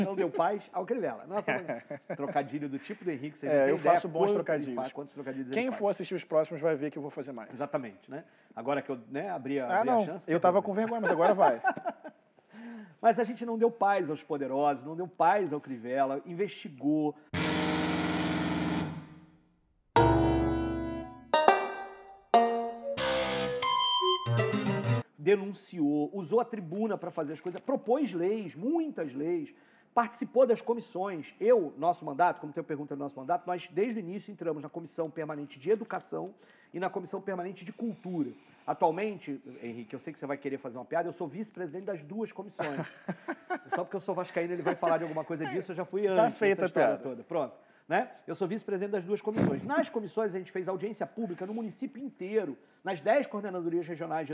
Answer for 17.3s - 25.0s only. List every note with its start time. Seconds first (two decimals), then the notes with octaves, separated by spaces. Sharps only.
17.34 F2 D#3
19.96 C#2 A#2 C4 E4 A#4 F#5
21.34 D#4
21.48 G4
22.34 A#3
22.82 C#5
22.97 C2 C5
23.27 B4
23.63 B5 C6
24.01 F#4
24.26 A#2
24.37 G4 A4 E5
24.52 G#3 C4
24.66 C3 D#3 G3
24.84 A#2 A#3 B3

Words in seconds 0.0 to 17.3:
Não deu paz ao Crivella. Nossa bancada. Trocadilho do tipo do Henrique, você é, eu faço bons trocadilhos. Faz, quantos trocadilhos Quem for assistir os próximos vai ver que eu vou fazer mais. Exatamente, né? Agora que eu né, abri, a, ah, abri não. a chance... Eu tava com vergonha, mas agora vai. mas a gente não deu paz aos poderosos, não deu paz ao Crivella, investigou,